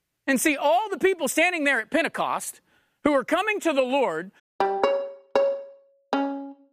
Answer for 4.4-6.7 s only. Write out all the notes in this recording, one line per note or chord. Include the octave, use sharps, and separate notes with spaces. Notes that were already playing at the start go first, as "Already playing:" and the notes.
G3
C#5
C#5
C#4